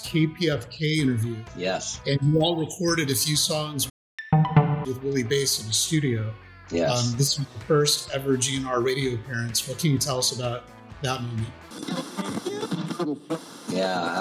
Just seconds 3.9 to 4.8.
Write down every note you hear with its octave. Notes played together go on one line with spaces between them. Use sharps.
A6
D#3
B5
D3